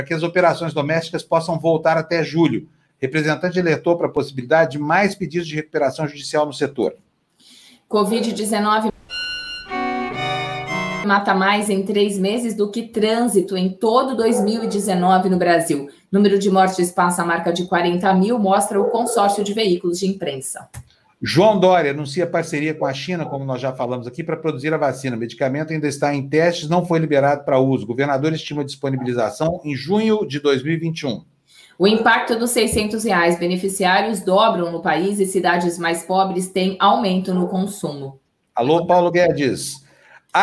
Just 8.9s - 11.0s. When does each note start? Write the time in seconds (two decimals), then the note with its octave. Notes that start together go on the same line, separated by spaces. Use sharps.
9.11 F6 F#6
9.68 B3 C#4 F#4 G4
10.13 C3 D#3 D5 F#5 D#6 A#6
10.69 D#3 F#3 D#4 F#4 E5 C6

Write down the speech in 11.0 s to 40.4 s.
mata mais em três meses do que trânsito em todo 2019 no Brasil. Número de mortes passa a marca de 40 mil, mostra o consórcio de veículos de imprensa. João Dória anuncia parceria com a China, como nós já falamos aqui, para produzir a vacina. O medicamento ainda está em testes, não foi liberado para uso. O governador estima disponibilização em junho de 2021. O impacto dos 600 reais beneficiários dobram no país e cidades mais pobres têm aumento no consumo. Alô, Paulo Guedes.